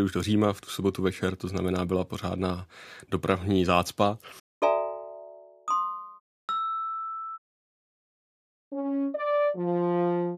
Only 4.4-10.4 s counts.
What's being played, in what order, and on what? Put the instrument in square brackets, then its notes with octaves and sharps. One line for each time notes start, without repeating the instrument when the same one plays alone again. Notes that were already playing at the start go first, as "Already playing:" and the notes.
[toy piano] F#4 A4 D5 E5 G#5 A#5
C6 D#6
[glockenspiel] E6
[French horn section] C#4
D5
F3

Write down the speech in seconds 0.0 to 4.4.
už do Říma v tu sobotu večer, to znamená byla pořádná dopravní zácpa,